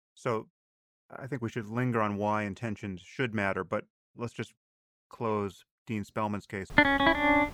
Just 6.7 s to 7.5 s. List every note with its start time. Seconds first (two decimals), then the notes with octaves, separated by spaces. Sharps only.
6.78 D4
6.85 C#4
7.00 C#4
7.06 E4
7.15 D4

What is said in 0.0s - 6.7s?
So, I think we should linger on why intentions should matter, but let's just close Dean Spellman's case.